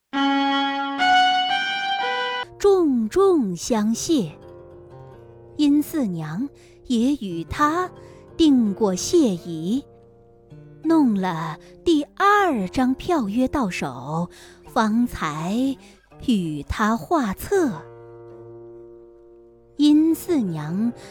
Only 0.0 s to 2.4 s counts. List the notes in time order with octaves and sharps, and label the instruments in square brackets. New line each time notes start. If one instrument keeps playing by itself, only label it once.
[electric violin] C#4
F#5
G5
B4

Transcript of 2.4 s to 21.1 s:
重重相谢。殷四娘也与他定过谢仪。弄了第二张票约到手，方才与他画策。殷四娘